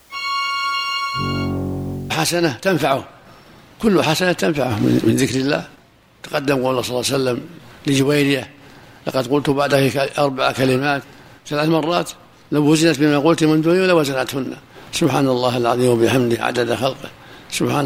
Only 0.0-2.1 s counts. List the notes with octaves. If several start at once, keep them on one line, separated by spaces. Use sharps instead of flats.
C#6 F6
F#1